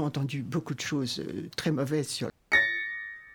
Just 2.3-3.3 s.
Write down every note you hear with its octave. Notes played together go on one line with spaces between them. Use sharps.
A6 A#6 C#7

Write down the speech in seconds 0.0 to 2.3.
ont entendu beaucoup de choses euh, très mauvaises sur